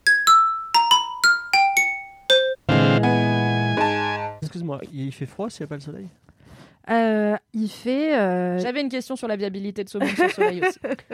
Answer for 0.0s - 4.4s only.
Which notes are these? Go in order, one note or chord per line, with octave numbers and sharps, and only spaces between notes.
G#6
E6
A#5
B5
F6
G5
C#7
C5
A#2 D3 E3 G#3 C4 F5
B3 G#5
G#2 A5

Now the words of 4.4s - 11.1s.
Excuse-moi, il fait froid s'il n'y a pas le soleil Euh, il fait. euh, J'avais une question sur la viabilité de ce monde sans soleil aussi.